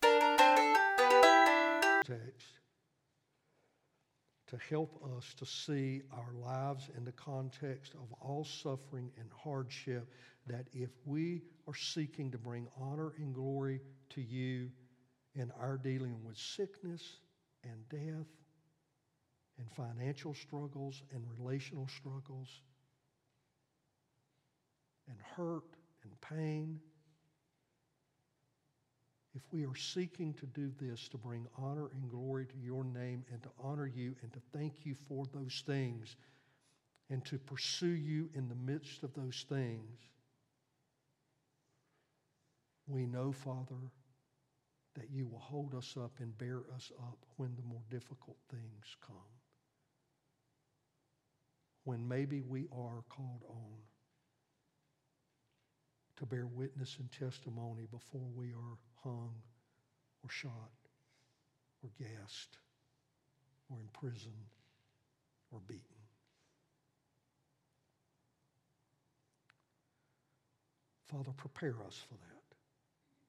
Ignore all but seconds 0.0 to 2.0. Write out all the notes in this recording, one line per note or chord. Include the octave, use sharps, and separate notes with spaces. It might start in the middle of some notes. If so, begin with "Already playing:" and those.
D4 A#4
A#4
C4 D4 C5
A4
G4
B3 B4
G4
E4 E5
D4
G4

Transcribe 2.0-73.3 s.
text to help us to see our lives in the context of all suffering and hardship, that if we are seeking to bring honor and glory to you in our dealing with sickness and death and financial struggles and relational struggles and hurt and pain, if we are seeking to do this to bring honor and glory to your name and to honor you and to thank you for those things and to pursue you in the midst of those things, we know, Father, that you will hold us up and bear us up when the more difficult things come. When maybe we are called on to bear witness and testimony before we are hung or shot or gassed or imprisoned or beaten. Father, prepare us for that